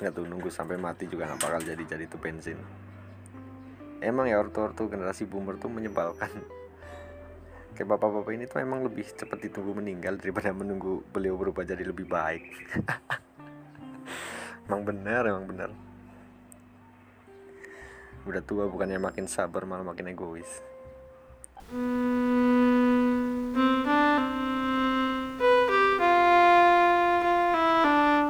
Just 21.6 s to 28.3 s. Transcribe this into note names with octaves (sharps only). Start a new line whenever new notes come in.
B3
C4
D4
C4
B4
G4
F4
F4
E4
D4